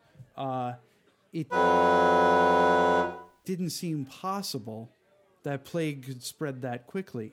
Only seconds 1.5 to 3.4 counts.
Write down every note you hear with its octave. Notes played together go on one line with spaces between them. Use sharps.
F2 F#3 B4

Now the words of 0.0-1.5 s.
Uh, it